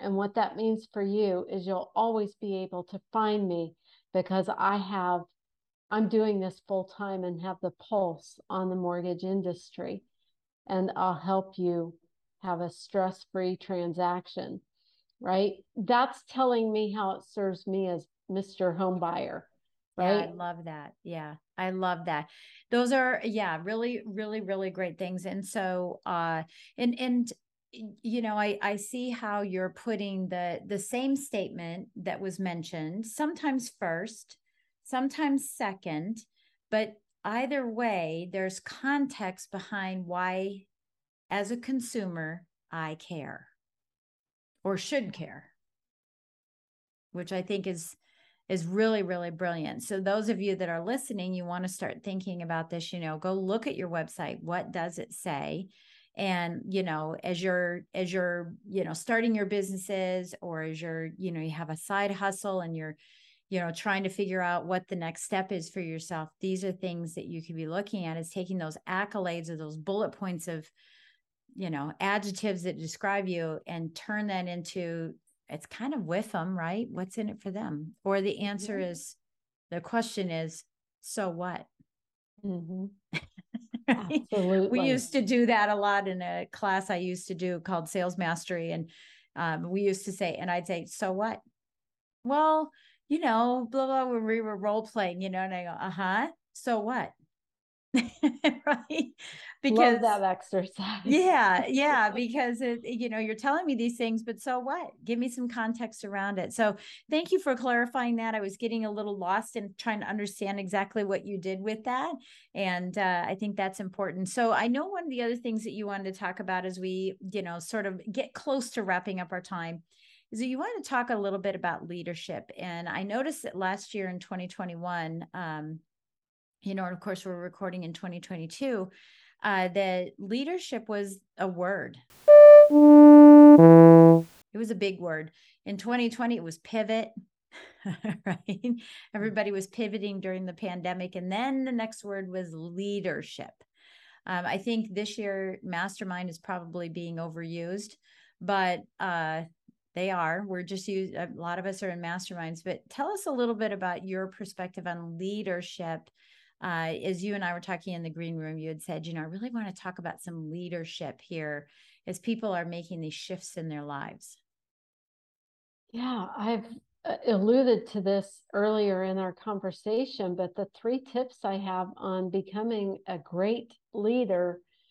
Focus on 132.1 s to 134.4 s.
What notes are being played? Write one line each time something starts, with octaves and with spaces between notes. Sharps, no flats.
D5
D4
E3